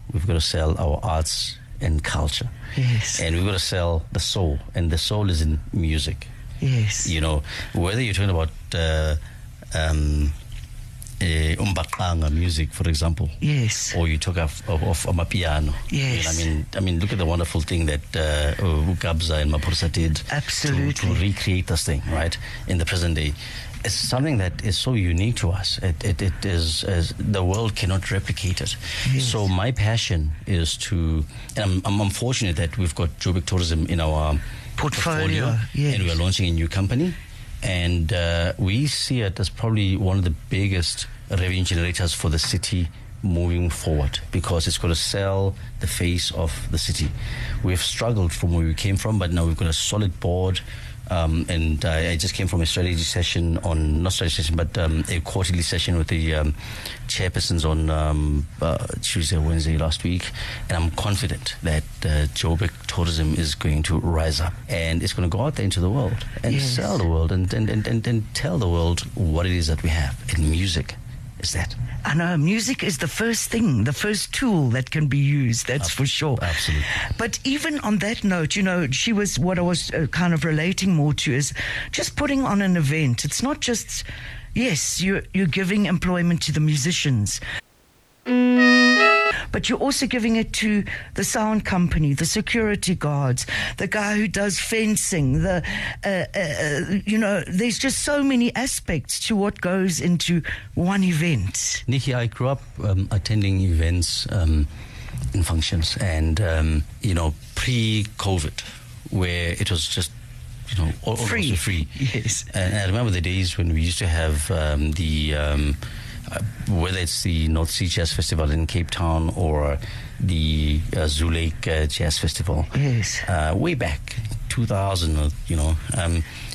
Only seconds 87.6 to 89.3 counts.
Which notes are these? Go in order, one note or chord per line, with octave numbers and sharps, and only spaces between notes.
B3
D#5
G#4 E5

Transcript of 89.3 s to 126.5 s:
but you're also giving it to the sound company, the security guards, the guy who does fencing, the, uh, uh, uh, you know, there's just so many aspects to what goes into one event. Nikki, I grew up um, attending events um, and functions, and um, you know, pre-COVID, where it was just you know al- almost Free. free. Yes. And I remember the days when we used to have um, the um, uh, whether it's the North Sea Jazz Festival in Cape Town or the uh, Zoo Lake uh, Jazz Festival. Yes. Uh, way back, 2000, you know, um,